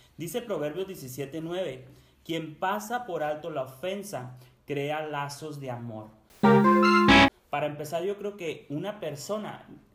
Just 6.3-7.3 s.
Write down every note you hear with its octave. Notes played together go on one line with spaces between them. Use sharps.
C#3 G#3 G4 A#4
F4 C5
E6 F6 C7
B1 G2 C#4 E4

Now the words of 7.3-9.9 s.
Para empezar, yo creo que una persona